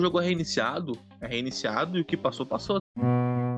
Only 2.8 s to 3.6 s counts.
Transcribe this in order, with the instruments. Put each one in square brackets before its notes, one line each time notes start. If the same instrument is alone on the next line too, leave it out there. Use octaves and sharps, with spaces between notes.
[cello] B2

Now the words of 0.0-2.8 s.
jogo é reiniciado, é reiniciado e o que passou, passou,